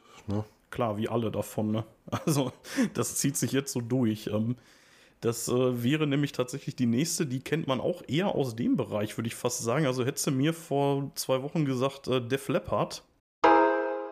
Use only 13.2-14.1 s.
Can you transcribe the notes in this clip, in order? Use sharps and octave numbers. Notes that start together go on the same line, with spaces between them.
E4 G#4 A#4 C5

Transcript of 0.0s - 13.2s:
Ne? Klar, wie alle davon. Ne? Also, das zieht sich jetzt so durch. Ähm, das äh, wäre nämlich tatsächlich die nächste, die kennt man auch eher aus dem Bereich, würde ich fast sagen. Also hättest du mir vor zwei Wochen gesagt, äh, Def Leppard,